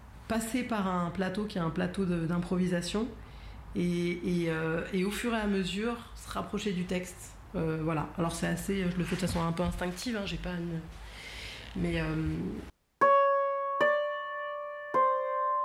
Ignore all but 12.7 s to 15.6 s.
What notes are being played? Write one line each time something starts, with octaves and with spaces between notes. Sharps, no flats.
C#5
D5
C5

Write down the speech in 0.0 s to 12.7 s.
passer par un plateau qui est un plateau d'improvisation. Et, au fur et à mesure, se rapprocher du texte. Voilà. Alors, c'est assez. Je le fais de façon un peu instinctive. Hein, j'ai pas. Mais.